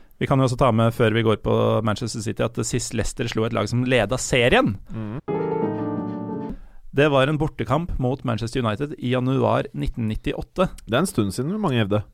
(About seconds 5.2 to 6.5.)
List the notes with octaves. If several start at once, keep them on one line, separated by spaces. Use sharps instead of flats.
C#3 E3 G3 G#4
A4
A#4
A4
A2 F3 A3 D#4
D4
A#2 F#3 A3
C#3 F3 A3